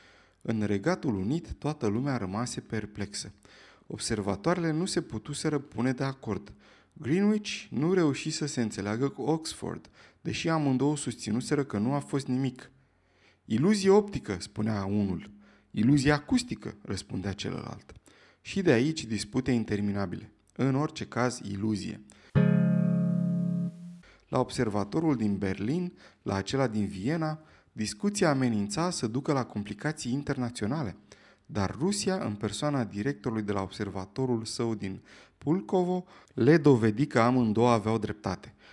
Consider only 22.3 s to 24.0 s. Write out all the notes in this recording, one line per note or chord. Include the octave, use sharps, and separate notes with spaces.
C#3 F3 G#3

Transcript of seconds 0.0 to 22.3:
În Regatul Unit toată lumea rămase perplexă. Observatoarele nu se putuseră pune de acord. Greenwich nu reuși să se înțeleagă cu Oxford, deși amândouă susținuseră că nu a fost nimic– Iluzie optică, spunea unul. Iluzie acustică, răspundea celălalt. Și de aici dispute interminabile. În orice caz, iluzie.